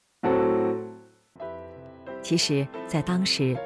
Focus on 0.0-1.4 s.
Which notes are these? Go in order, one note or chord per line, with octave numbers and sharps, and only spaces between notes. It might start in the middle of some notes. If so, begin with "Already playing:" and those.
A2 F#3 C4 F#4 A4